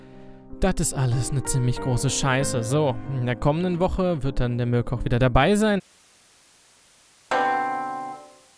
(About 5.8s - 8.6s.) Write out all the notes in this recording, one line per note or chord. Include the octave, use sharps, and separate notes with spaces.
B2 D3 C4